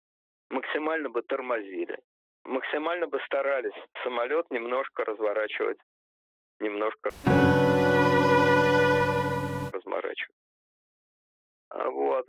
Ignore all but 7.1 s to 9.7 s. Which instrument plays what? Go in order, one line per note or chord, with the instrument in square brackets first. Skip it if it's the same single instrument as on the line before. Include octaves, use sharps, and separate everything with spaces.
[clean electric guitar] G2 C#3 F#3 [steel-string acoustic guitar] C#4 F#4 [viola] D4 B4